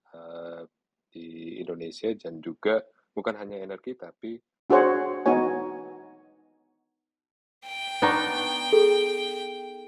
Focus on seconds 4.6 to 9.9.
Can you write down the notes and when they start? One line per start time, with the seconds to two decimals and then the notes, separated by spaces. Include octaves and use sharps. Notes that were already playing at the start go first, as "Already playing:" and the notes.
4.70 D4 F#4 G#4 C5 C#5 F#5
5.26 B3 D#4 F#4 C#5 G#5
7.66 G5
8.02 B3 D4 D#4 B4 C#6
8.72 G#4 A4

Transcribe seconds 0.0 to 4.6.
uh, di Indonesia dan juga bukan hanya energi tapi